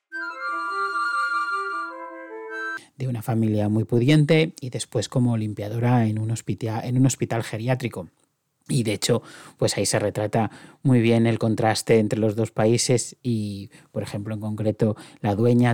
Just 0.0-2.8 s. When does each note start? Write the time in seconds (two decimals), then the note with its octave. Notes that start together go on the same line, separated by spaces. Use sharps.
0.11 E4 G6
0.20 F6
0.29 C5 E6
0.38 D6 F6
0.49 E4
0.69 G4
0.89 E4
1.08 C5
1.29 E4
1.48 G4
1.69 E4
1.89 C5
2.08 E4
2.27 A4
2.47 E4 E6 G6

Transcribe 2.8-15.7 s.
de una familia muy pudiente y después como limpiadora en un en un hospital geriátrico. Y de hecho, pues ahí se retrata muy bien el contraste entre los dos países y, por ejemplo, en concreto, la dueña